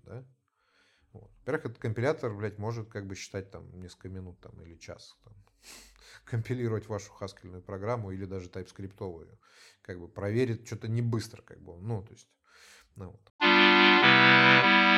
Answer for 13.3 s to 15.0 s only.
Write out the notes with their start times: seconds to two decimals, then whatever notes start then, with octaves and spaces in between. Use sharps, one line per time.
13.41 G3 B3 D4 F4
14.01 C3 G3 B3 E4 B4
14.61 G3 B3 E4